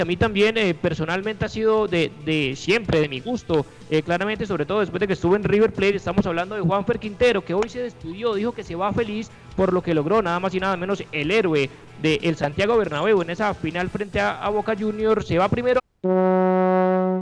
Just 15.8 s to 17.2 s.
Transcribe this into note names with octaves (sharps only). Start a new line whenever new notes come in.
F#3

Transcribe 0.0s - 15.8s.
a mí también eh, personalmente ha sido de, de, siempre, de mi gusto, eh, claramente, sobre todo después de que estuve en River Plate, estamos hablando de Juanfer Quintero, que hoy se despidió, dijo que se va feliz por lo que logró, nada más y nada menos el héroe del el Santiago Bernabéu en esa final frente a, a Boca Juniors, se va primero